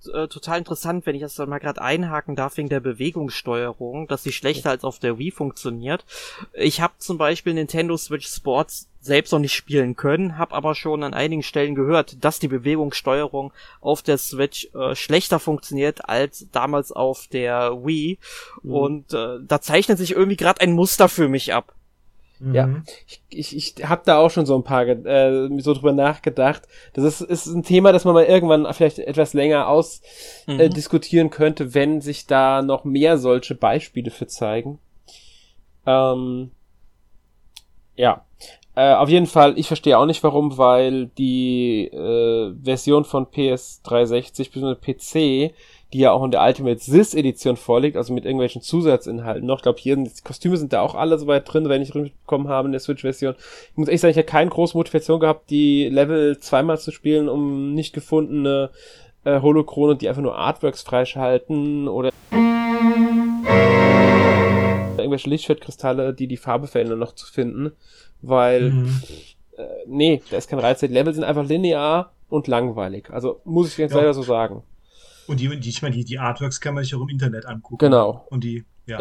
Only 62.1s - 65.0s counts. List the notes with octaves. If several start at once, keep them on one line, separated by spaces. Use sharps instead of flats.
A#3
G2 B2 A#4 C5 C#5 E5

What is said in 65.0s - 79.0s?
irgendwelche Lichtschwertkristalle, die die Farbe verändern, noch zu finden. Weil, mhm. äh, nee, da ist kein Reiz. Die Level sind einfach linear und langweilig. Also muss ich jetzt ja. leider so sagen. Und die, die, ich meine, die, die Artworks kann man sich auch im Internet angucken. Genau. Und die, ja.